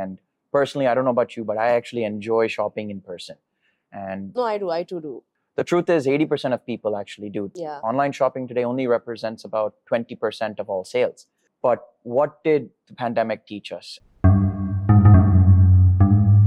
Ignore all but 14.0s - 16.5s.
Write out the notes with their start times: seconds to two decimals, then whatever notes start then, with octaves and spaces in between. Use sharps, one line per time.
14.24 F#2
14.29 G2
14.89 G#2
14.98 G2
15.05 G#2
15.14 F#2
15.20 G2
15.31 F2
15.35 F#2
16.01 G2
16.11 G#2